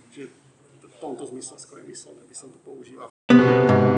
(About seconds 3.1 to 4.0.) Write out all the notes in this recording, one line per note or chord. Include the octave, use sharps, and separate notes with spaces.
C3 B3
B2
C3
G#2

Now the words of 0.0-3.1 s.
Že tomto zmysle skôr myslené, by som to používal.